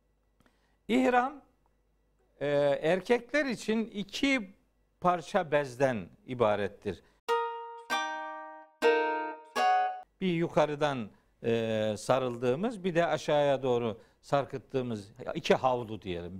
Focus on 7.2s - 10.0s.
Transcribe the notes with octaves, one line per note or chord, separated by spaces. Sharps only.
A#4 D#6
D#4 G5 D6
D#4 F4 A4 A#4
G#4 C#5 D#5 F#5